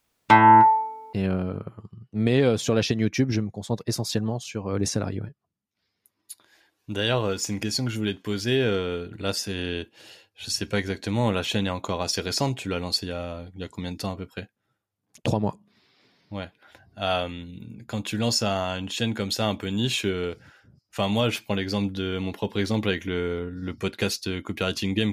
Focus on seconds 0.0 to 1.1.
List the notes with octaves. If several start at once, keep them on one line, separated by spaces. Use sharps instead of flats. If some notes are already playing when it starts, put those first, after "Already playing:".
A2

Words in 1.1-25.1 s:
Mais sur la chaîne YouTube, je me concentre essentiellement sur les salariés. D'ailleurs, c'est une question que je voulais te poser. là, c'est je sais pas exactement. La chaîne est encore assez récente. Tu l'as lancée il y a, il y a combien de temps à peu près? Trois mois. Ouais. Euh, quand tu lances une chaîne comme ça, un peu niche, euh, enfin moi, je prends l'exemple de mon propre exemple avec le, le podcast Copywriting Game,